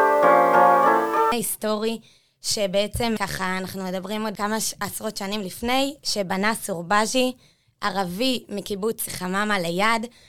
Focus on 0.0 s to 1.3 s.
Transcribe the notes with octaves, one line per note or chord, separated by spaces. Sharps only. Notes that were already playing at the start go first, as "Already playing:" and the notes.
Already playing: A3 D4 G4 C5
F3 A#3 C#4 F4
F3 A#3 C#4 F4
E4 A4 D5
A4 D5